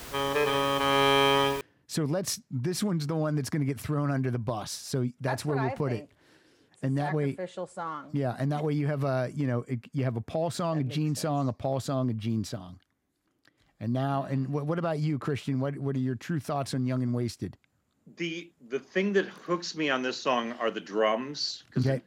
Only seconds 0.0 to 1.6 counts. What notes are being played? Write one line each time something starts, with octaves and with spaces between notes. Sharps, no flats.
C#3
D3
C#3
C#3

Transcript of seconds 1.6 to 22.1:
So let's this one's the one that's going to get thrown under the bus. So that's, where we'll I put think. it. And that way, official song. yeah, and that way you have a you know you have a Paul song, a makes Gene sense. song, a Paul song, a Gene song. And now, and what, what about you, Christian? What what are your true thoughts on Young and Wasted? The the thing that hooks me on this song are the drums because Okay.